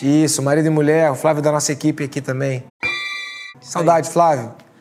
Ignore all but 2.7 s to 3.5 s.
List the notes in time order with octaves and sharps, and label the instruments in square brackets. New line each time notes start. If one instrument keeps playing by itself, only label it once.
[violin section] D6 B6 C7 [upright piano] D7